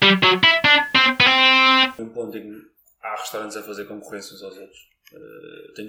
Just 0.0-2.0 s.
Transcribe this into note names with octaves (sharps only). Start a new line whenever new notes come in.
G3
F#3
E4
D4
C4
B3
C4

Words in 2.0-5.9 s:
a um ponto em que há restaurantes a fazer concorrência uns aos outros. Uh, tenho